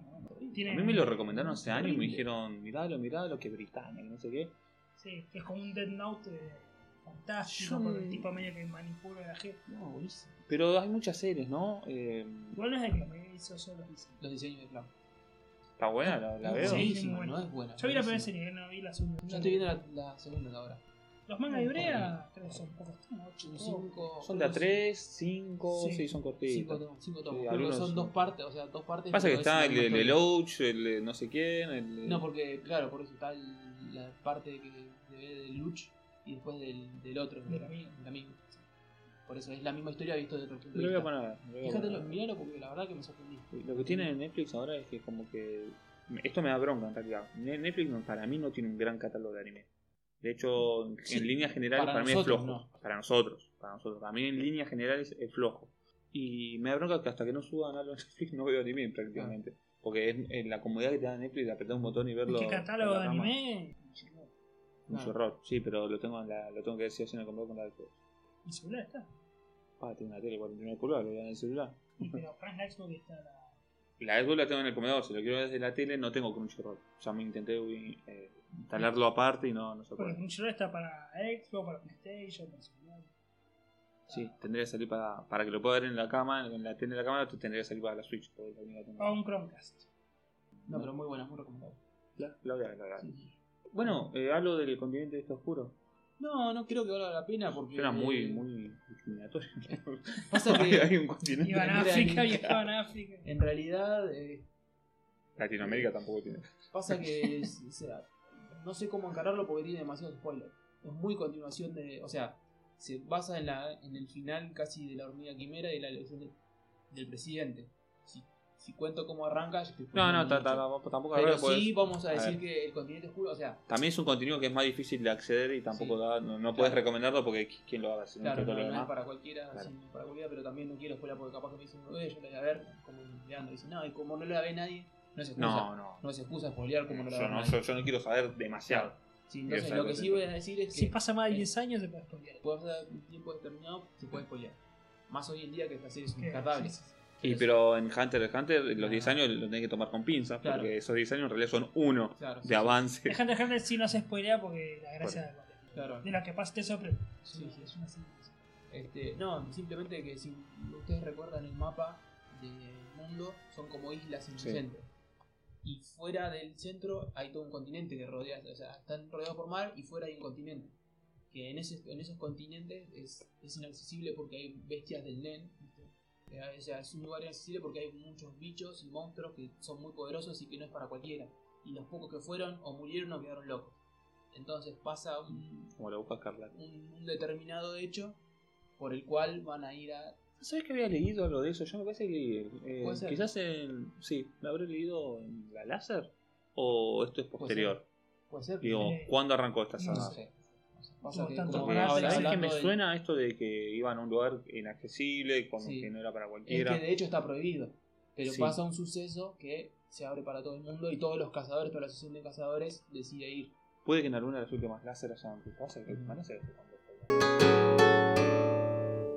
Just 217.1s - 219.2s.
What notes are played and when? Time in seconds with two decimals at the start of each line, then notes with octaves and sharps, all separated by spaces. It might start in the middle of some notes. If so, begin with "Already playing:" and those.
Already playing: B2 G#3 C#4 C#5
217.20 G#4 B4
217.39 A2 F#3 C#4 G#4 B4
217.78 F#4 A4
218.16 A2 D4